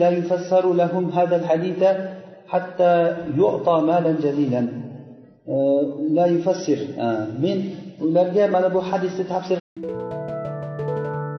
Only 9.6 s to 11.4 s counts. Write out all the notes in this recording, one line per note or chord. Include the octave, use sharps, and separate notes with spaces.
F#3 E4
B4
A4
B2
B4
D3 E5
A3 E5
D3 D5
D3 D5
D3 A4
B4
A3 A4
D5
D3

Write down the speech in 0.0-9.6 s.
la yufassaru lahum hadal hadita hatta yu'ta malan jazilan la yufassir. Men ularga mana bu hadisni tafsir